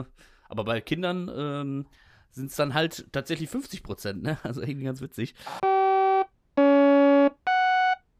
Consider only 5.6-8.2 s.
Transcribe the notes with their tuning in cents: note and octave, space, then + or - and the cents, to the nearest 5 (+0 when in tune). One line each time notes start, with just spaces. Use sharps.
G4 -35
C#4 +25
F#5 +0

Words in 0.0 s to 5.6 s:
Äh, aber bei Kindern ähm, sind es dann halt tatsächlich 50%, ne? Also irgendwie ganz witzig.